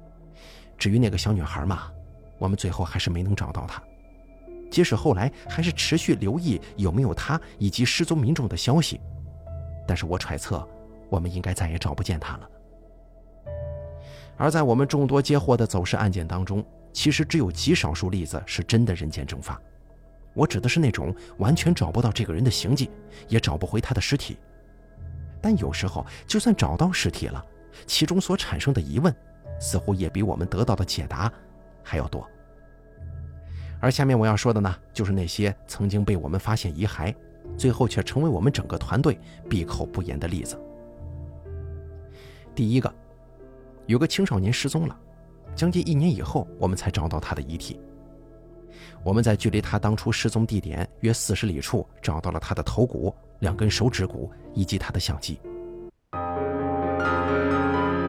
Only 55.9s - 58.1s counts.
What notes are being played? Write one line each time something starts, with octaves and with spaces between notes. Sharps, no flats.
F2 D#6
C#3
F2
F3
F6
F2 D#6
C#3 F6
F2 D#6
F3 B5